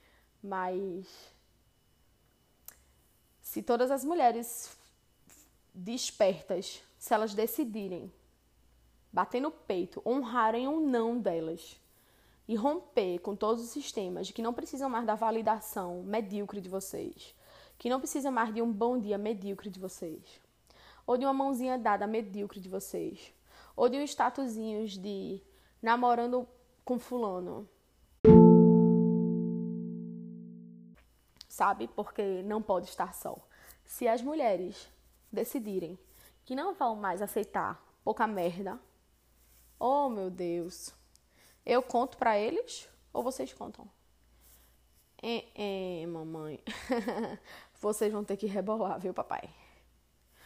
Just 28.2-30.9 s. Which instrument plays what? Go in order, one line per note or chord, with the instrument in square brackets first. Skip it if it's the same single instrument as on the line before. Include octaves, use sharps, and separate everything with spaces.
[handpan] F3 A#3 A4